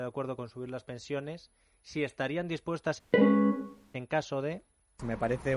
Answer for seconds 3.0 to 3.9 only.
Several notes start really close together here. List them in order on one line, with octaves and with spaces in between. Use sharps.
B4 G#3 C#4